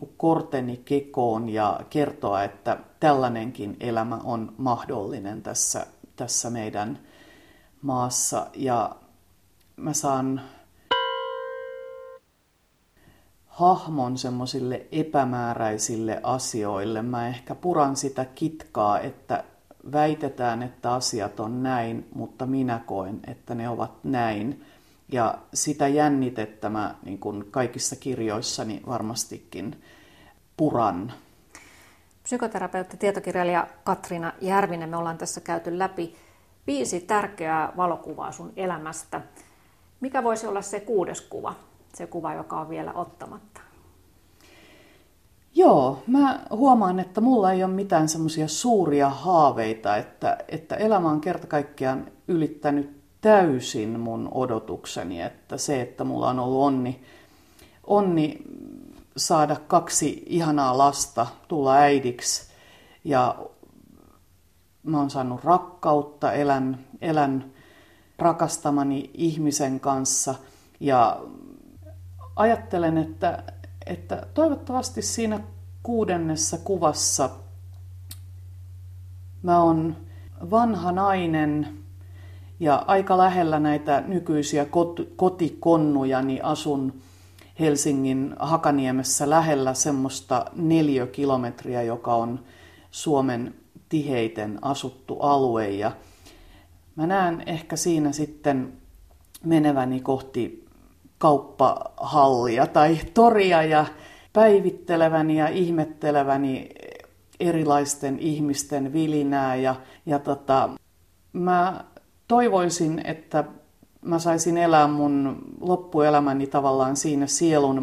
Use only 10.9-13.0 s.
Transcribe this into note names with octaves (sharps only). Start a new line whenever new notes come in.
A#4 C5 B5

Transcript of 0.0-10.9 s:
kuin korteni kekoon ja kertoa, että tällainenkin elämä on mahdollinen tässä, tässä meidän maassa. Ja mä saan